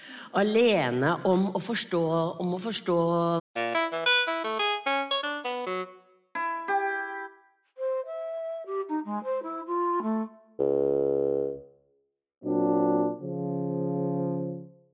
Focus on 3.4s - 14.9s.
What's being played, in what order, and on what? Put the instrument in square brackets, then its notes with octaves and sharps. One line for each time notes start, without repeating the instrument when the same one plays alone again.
[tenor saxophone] A#2
E4
E3
B4
E4
A3
G#4
C#4
C#5
D4
B3
F#3
[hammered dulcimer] E4
G4
[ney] C5
E5
G4
D#4
G#3
C5
E4
F4
A3
[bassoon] C#2
[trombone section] A#2 F#3 C4 D4
C#3 F3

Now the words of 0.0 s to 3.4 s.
alene om å forstå, om å forstå